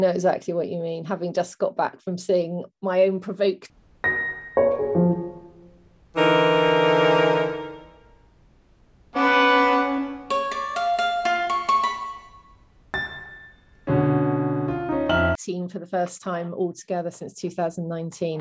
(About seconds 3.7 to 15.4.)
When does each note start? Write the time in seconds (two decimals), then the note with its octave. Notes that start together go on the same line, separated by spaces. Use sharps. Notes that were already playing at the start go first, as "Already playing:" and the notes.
4.04 A#6
4.57 C#5
4.79 G#4
4.95 F3
6.16 D3 E3 D#4 A#4
9.16 B3 C#4 B4 F#5 A5 D6
10.30 C#5
10.51 D5
10.76 F5
10.99 F5
11.25 F4
11.50 C#6
11.69 C#6
11.84 B5
12.94 A6
13.87 B2 D3 C#4
14.68 F4
14.89 C#4 D#4
15.09 F2 D#4 E5 F6 F#7